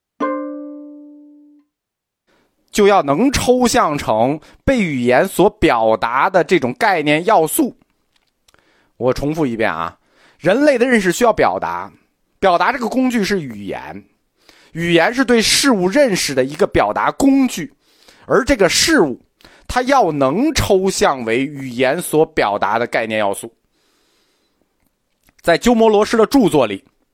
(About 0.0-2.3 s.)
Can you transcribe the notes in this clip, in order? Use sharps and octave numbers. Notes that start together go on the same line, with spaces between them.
D4 C5